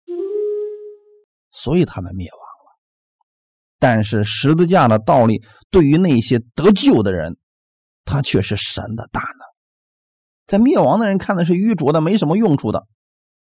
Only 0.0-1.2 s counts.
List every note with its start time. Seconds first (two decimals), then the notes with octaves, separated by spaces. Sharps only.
0.08 F4
0.18 G4
0.28 G#4